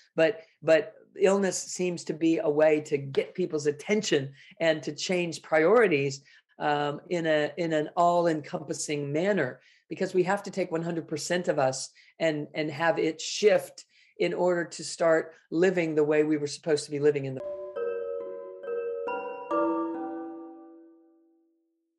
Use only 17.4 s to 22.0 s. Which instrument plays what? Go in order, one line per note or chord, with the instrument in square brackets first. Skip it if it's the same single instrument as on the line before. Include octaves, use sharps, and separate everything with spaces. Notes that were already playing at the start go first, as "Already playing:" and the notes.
Already playing: [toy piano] F#4 D5
A#4 C#5
F#4
A#4 C#5
C#4 B4 B5
E4 B4 D5 D6
C#4